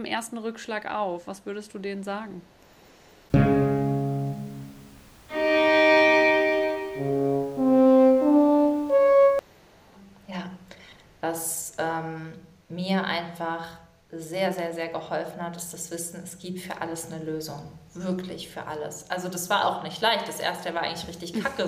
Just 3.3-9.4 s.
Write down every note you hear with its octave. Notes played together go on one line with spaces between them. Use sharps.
C#3 G#3
D#4 G4
C#3
C4
D4
C#5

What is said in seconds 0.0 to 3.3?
dem ersten Rückschlag auf. Was würdest du denen sagen?